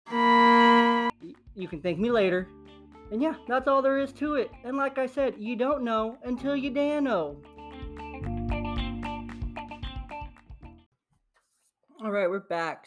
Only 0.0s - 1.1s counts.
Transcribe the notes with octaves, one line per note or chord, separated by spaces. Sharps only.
A#3 B5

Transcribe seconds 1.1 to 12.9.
You can thank me later. And yeah, that's all there is to it. And like I said, you don't know until you know. All right, we're back.